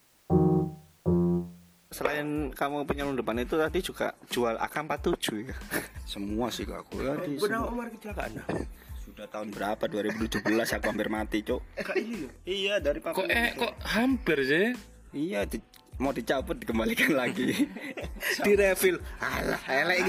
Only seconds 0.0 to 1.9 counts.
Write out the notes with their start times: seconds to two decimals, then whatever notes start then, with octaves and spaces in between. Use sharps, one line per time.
0.30 F2 D#3 F#3
1.06 F2 F3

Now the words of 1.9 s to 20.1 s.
selain kamu penyelundupan itu tadi juga jual AK47 ya. Semua sih kak aku ya, di Benar semua. Omar kecelakaan nah? Sudah tahun berapa? 2017 aku hampir mati, Cuk. Iya, dari Kok papan. eh kok hampir sih? Iya, di- mau dicabut dikembalikan lagi. Di refill. Alah, elek